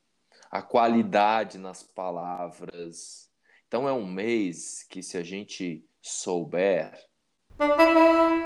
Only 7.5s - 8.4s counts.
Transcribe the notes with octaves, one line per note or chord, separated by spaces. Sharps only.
D4
E4
E4